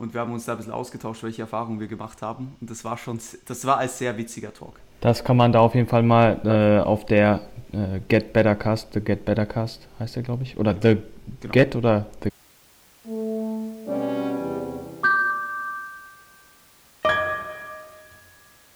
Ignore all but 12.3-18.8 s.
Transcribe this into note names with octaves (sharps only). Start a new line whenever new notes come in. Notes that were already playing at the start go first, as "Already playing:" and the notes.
A3
B2 G3 C4 C#4
E2 C3
D6 G6
D#5 D6 G#6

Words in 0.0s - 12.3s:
und wir haben uns da ein bisschen ausgetauscht, welche Erfahrungen wir gemacht haben. Und das war schon, das war ein sehr witziger Talk. Das kann man da auf jeden Fall mal äh, auf der äh, Get Better Cast, The Get Better Cast heißt der, glaube ich. Oder The genau. Get oder The